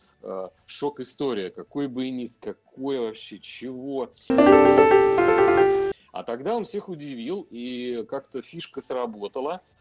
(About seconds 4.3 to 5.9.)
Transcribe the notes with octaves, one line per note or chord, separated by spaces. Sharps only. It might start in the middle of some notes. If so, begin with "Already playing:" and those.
Already playing: A#3 C4
D4
G4
A4
G4
A4
G4
F4
A4
G4
F4
G4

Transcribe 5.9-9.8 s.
А тогда он всех удивил, и как-то фишка сработала,